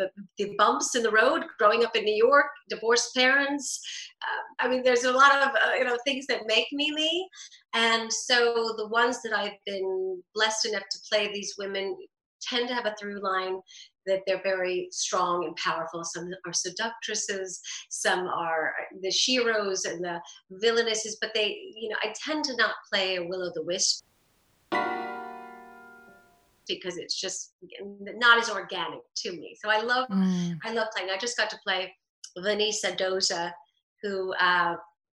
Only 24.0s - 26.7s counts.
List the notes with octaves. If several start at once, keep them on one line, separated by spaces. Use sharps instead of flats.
G3 A#3 F4 F#4 B5 B6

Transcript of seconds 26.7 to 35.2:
because it's just not as organic to me. So I love, mm. I love playing. I just got to play Venisa Doza, who uh,